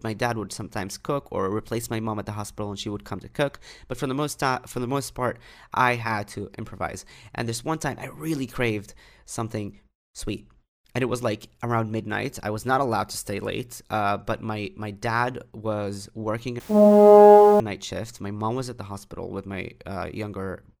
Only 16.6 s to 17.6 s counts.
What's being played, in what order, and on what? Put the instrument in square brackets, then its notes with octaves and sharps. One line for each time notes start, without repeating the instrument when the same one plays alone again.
[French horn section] G#3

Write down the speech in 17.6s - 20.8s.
night shift. My mom was at the hospital with my uh, younger